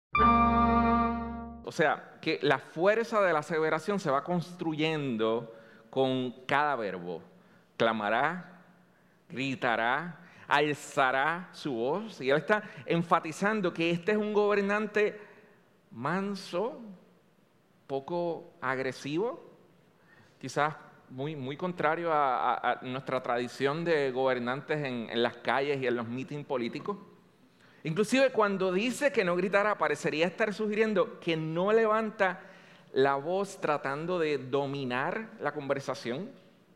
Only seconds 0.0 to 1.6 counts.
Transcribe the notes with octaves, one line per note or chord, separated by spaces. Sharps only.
C#2 A#3 D6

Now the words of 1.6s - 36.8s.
O sea, que la fuerza de la aseveración se va construyendo con cada verbo. Clamará, gritará, alzará su voz. Y él está enfatizando que este es un gobernante manso, poco agresivo, quizás muy, muy contrario a, nuestra tradición de gobernantes en, en las calles y en los mítines políticos. Inclusive cuando dice que no gritará, parecería estar sugiriendo que no levanta la voz tratando de dominar la conversación.